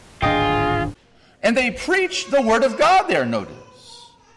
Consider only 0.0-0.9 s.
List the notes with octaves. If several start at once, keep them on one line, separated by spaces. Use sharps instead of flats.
D1 G#1 D4 F4 G#4 D#5 G5